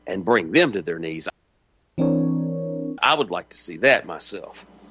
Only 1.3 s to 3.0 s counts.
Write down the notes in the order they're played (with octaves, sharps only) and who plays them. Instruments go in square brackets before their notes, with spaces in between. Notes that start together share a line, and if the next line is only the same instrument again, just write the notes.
[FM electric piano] E3 C4 D4 A#4 C#5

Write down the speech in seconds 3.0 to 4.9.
I would like to see that myself.